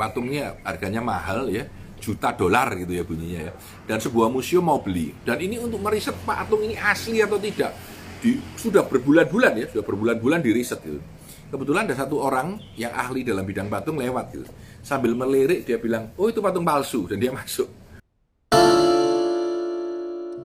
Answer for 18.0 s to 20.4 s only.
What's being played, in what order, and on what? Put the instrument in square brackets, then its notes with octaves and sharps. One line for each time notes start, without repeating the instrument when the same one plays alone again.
[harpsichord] C#4 D4 E4 F4 A4 D5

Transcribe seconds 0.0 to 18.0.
Patungnya harganya mahal ya. juta dolar gitu ya bunyinya ya. Dan sebuah museum mau beli. Dan ini untuk meriset patung ini asli atau tidak. Di, sudah berbulan-bulan ya, sudah berbulan-bulan di riset gitu. Kebetulan ada satu orang yang ahli dalam bidang patung lewat gitu. Sambil melirik dia bilang, "Oh, itu patung palsu." Dan dia masuk.